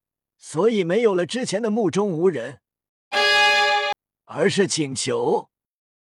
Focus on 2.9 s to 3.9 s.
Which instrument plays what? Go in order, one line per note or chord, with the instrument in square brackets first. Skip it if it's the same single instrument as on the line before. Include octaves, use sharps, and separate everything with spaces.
[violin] G#4 D5 [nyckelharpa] G#5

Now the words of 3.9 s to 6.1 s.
而是请求。